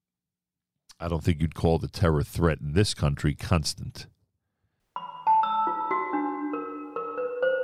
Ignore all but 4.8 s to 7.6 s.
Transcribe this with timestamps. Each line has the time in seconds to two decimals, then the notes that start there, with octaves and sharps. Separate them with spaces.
4.96 B5
5.27 A5
5.43 E6
5.67 F4
5.91 F#4
6.13 D4
6.53 A#4
6.96 A#4
7.18 B4
7.43 C5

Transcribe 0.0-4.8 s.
I don't think you'd call the terror threat in this country constant.